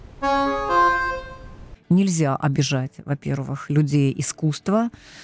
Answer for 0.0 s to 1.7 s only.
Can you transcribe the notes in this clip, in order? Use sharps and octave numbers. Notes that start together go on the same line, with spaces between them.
C#4 C#5
G#4
F4 C5